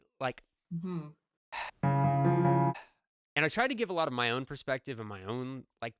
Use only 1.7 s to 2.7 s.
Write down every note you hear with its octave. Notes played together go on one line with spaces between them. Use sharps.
C#3
C#3
F3
C#3